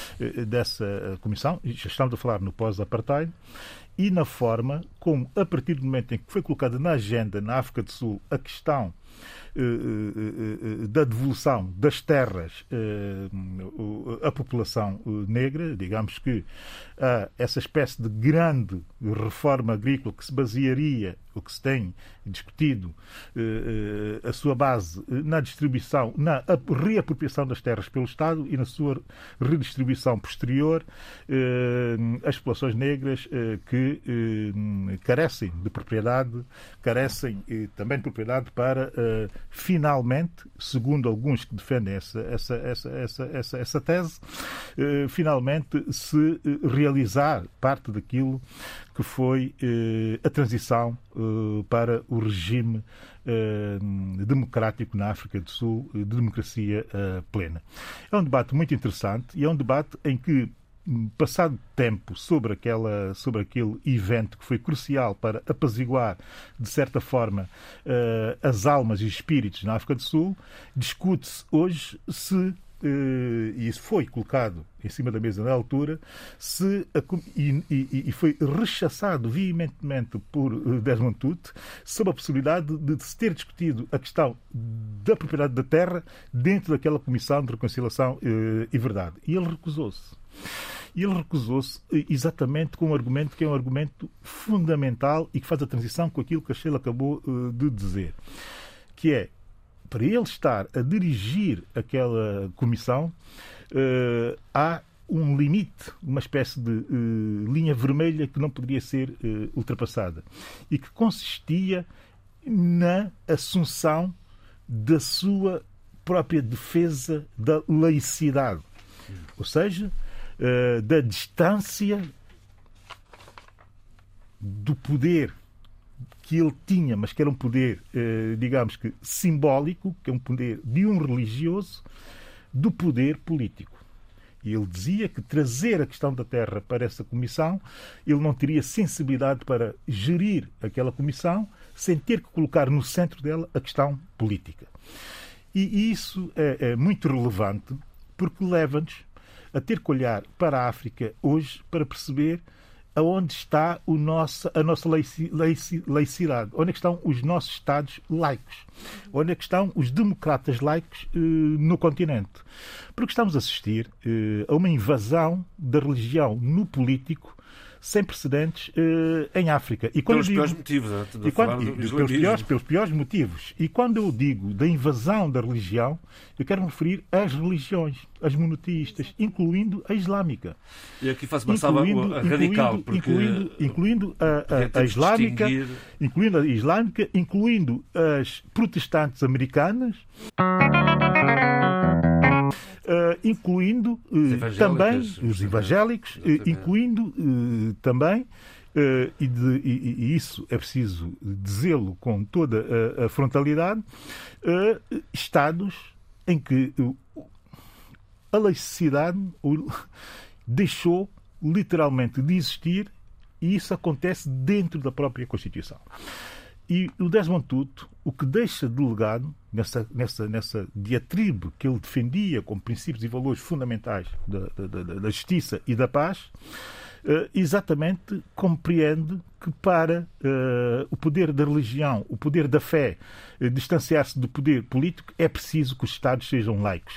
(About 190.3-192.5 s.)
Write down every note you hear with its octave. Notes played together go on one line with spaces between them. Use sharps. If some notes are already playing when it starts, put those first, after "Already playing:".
F#3
D2 C#4
F4
F#3
E4
F#3 E4
D#4
C#3
A#3
C4
C#3 B3
F#3
E2
E2
C#3 C4
C#4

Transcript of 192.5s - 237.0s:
uh, incluindo uh, também os evangélicos, uh, incluindo também Uh, e, de, e, e, isso é preciso dizê-lo com toda a, a frontalidade, uh, Estados em que a laicidade deixou literalmente de existir e isso acontece dentro da própria Constituição. E o Desmond Tutu, o que deixa de legado nessa, nessa, nessa diatribe que ele defendia como princípios e valores fundamentais da, da, da justiça e da paz, exatamente compreende que para uh, o poder da religião, o poder da fé, uh, distanciar-se do poder político, é preciso que os Estados sejam laicos.